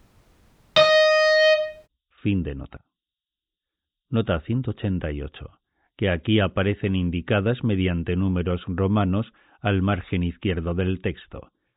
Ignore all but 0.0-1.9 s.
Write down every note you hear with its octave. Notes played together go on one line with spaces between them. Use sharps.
D#5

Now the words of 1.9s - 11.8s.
Fin de nota. Nota 188. Que aquí aparecen indicadas mediante números romanos al margen izquierdo del texto.